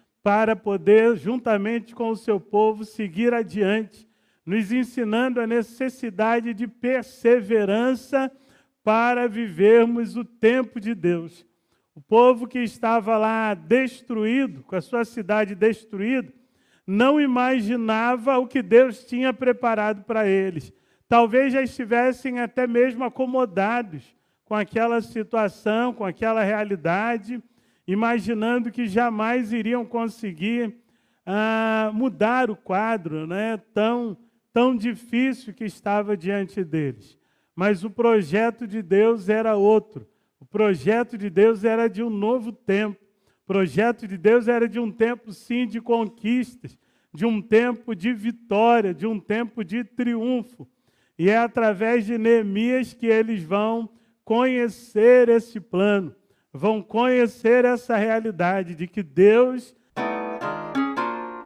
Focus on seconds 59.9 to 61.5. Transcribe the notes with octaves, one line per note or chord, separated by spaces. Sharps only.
G3 A3 B3 D#4 E4
D#3 G#3 D4 F4
C#4 G#4
A#3 D4 F4 F#4 C5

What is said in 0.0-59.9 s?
para poder, juntamente com o seu povo, seguir adiante, nos ensinando a necessidade de perseverança para vivermos o tempo de Deus. O povo que estava lá destruído, com a sua cidade destruída, não imaginava o que Deus tinha preparado para eles. Talvez já estivessem até mesmo acomodados com aquela situação, com aquela realidade, imaginando que jamais iriam conseguir ah, mudar o quadro né, tão, tão difícil que estava diante deles. Mas o projeto de Deus era outro. O projeto de Deus era de um novo tempo. O projeto de Deus era de um tempo, sim, de conquistas, de um tempo de vitória, de um tempo de triunfo. E é através de Neemias que eles vão conhecer esse plano, vão conhecer essa realidade de que Deus